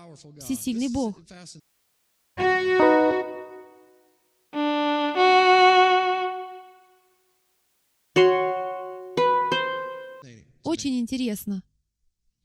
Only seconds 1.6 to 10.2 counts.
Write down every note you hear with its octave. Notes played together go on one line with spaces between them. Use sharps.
F#4
D#4 B4
D4
F#4
F#4 C#5 C6
B4
C5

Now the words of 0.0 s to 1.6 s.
всесильный Бог.